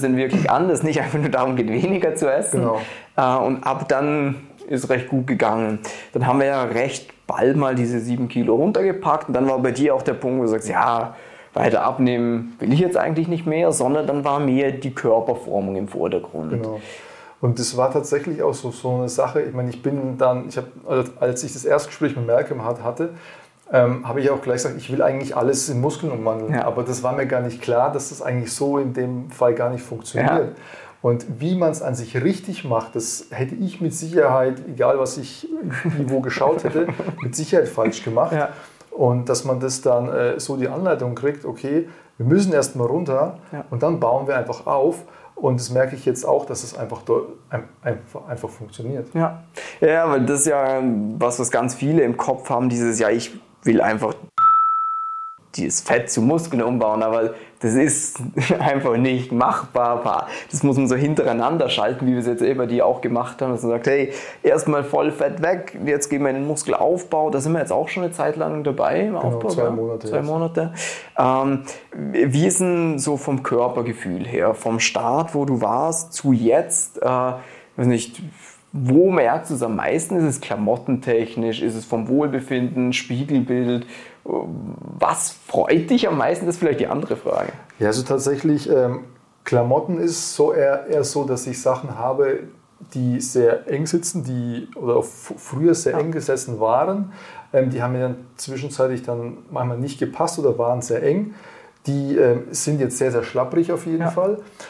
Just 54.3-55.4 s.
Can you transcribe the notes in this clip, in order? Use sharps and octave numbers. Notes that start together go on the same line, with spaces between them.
E6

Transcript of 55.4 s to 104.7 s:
dieses Fett zu Muskeln umbauen, aber das ist einfach nicht machbar. Das muss man so hintereinander schalten, wie wir es jetzt eben die auch gemacht haben, dass man sagt, hey, erstmal voll Fett weg, jetzt gehen wir in den Muskelaufbau. Da sind wir jetzt auch schon eine Zeit lang dabei im genau, Aufbau. Zwei Monate. Zwei Monate. Ähm, wie ist denn so vom Körpergefühl her, vom Start, wo du warst, zu jetzt? Äh, weiß nicht, wo merkst du es am meisten? Ist es klamottentechnisch? Ist es vom Wohlbefinden, Spiegelbild? Was freut dich am meisten? Das ist vielleicht die andere Frage. Ja, also tatsächlich, ähm, Klamotten ist so eher, eher so, dass ich Sachen habe, die sehr eng sitzen, die oder früher sehr eng gesessen waren. Ähm, die haben mir dann zwischenzeitlich dann manchmal nicht gepasst oder waren sehr eng. Die ähm, sind jetzt sehr, sehr schlapprig auf jeden ja. Fall.